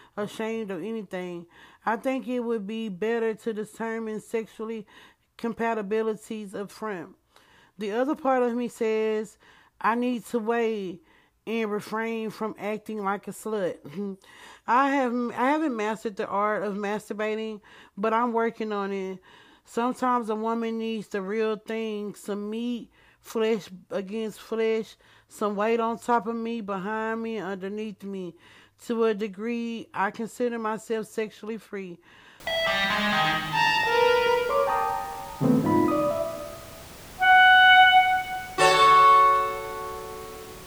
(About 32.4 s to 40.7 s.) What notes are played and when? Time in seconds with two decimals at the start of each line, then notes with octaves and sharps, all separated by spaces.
32.47 E5
32.67 G3
32.90 G#3
33.12 D#3
33.53 A5 A#5
33.86 A#4 B4
34.49 A#4 C#5 C6 D6
34.67 G5 A5 A#5 D#6
35.40 D2 C#3 E3 A3 B3 C4
35.62 G#2 D#4 F4 B5
35.88 D5 D#6
36.11 E5
37.20 F#5
38.58 F#4 A4 C#5